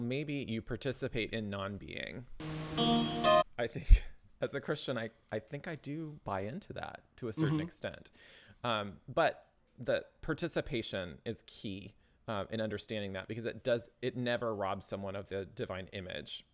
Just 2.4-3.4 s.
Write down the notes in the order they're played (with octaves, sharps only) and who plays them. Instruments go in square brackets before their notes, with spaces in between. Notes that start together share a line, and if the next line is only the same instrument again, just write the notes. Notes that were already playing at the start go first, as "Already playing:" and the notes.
Already playing: [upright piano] D#3
D#3
[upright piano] F3 [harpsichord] A#3
[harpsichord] F4 C5 D#5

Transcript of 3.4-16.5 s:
I think as a Christian, I, I think I do buy into that to a certain mm-hmm. extent. Um, but the participation is key uh, in understanding that because it does it never robs someone of the divine image